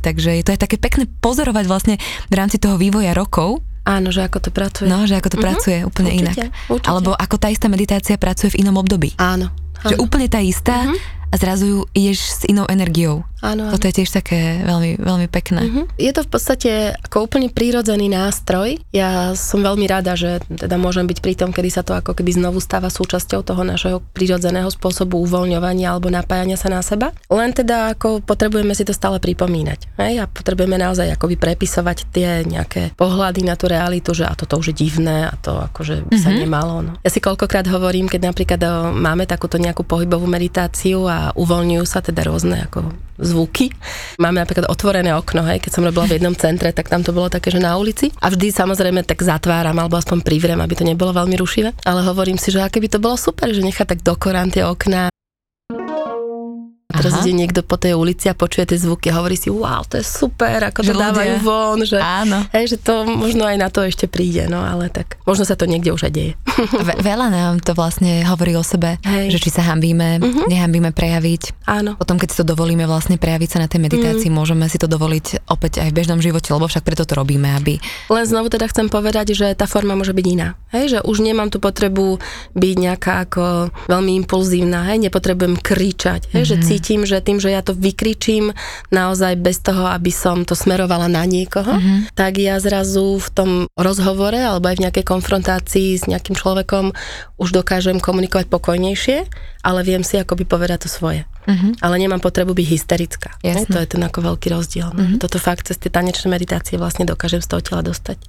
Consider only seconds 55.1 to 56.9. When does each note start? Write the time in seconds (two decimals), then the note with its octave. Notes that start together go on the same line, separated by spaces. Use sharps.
55.70 A#3
55.79 F#4
55.88 D#4
55.97 C#5
56.06 A#3